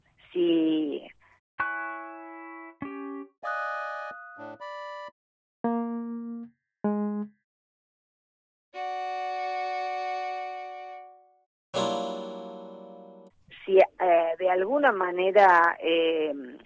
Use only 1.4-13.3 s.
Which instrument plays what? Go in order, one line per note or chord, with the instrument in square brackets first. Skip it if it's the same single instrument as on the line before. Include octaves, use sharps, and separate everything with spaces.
[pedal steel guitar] E4 C#5 G#5 C#6 F#6
C#4 G4
[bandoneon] D5 D#5 G#5 [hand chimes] F5 D#6 F#6
[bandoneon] A2 D4
D5 B5
[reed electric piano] A#3
G#3
[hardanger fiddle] F#4 D5
[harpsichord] F#3 G3 A#3 D4 E4 F4